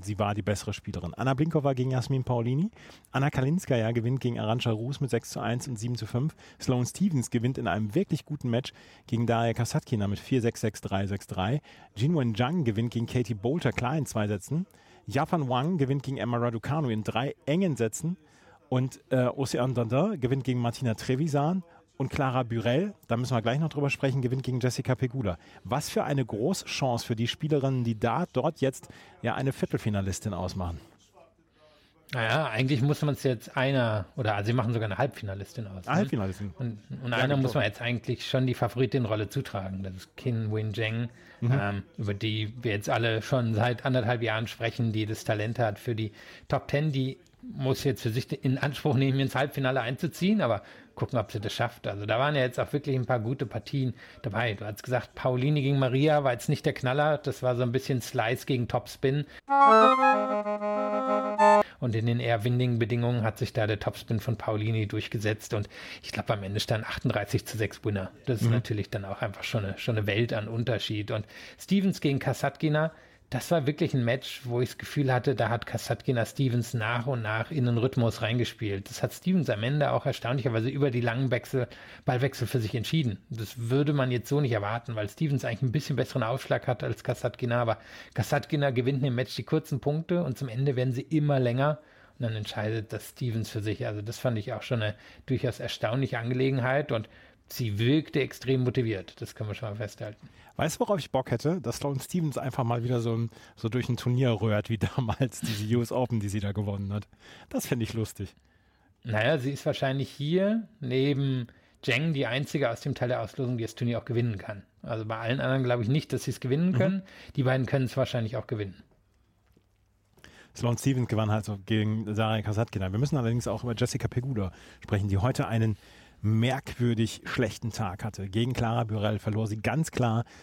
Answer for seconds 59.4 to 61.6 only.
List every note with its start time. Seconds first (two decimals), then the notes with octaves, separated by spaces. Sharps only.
59.49 C#4
59.60 C#6
59.66 A3
59.71 E6
59.81 C4 D#6
59.91 C6
59.97 C4 G#5
60.12 G#3
60.29 G#3
60.44 G#3
60.60 G#3
60.76 C4
60.92 C4
61.07 G#3
61.23 G#3
61.38 G#3 A5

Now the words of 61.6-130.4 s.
und in den eher windigen Bedingungen hat sich da der Topspin von Paulini durchgesetzt und ich glaube am Ende stand 38 zu 6 Winner. Das ist mhm. natürlich dann auch einfach schon eine, schon eine Welt an Unterschied und Stevens gegen Kasatkina, das war wirklich ein Match, wo ich das Gefühl hatte, da hat Kasatkina Stevens nach und nach in den Rhythmus reingespielt. Das hat Stevens am Ende auch erstaunlicherweise über die langen Wechsel, Ballwechsel für sich entschieden. Das würde man jetzt so nicht erwarten, weil Stevens eigentlich ein bisschen besseren Aufschlag hat als Kasatkina. Aber Kasatkina gewinnt im Match die kurzen Punkte und zum Ende werden sie immer länger. Und dann entscheidet das Stevens für sich. Also das fand ich auch schon eine durchaus erstaunliche Angelegenheit. Und sie wirkte extrem motiviert. Das können wir schon mal festhalten. Weißt du, worauf ich Bock hätte? Dass Sloan Stevens einfach mal wieder so, so durch ein Turnier rührt, wie damals diese US Open, die sie da gewonnen hat. Das finde ich lustig. Naja, sie ist wahrscheinlich hier neben Zheng die einzige aus dem Teil der Auslosung, die das Turnier auch gewinnen kann. Also bei allen anderen glaube ich nicht, dass sie es gewinnen mhm. können. Mhm. Die beiden können es wahrscheinlich auch gewinnen. Sloan Stevens gewann halt so gegen Sarah Kasatkina. Wir müssen allerdings auch über Jessica Pegula sprechen, die heute einen merkwürdig schlechten Tag hatte. Gegen Clara Burell verlor sie ganz klar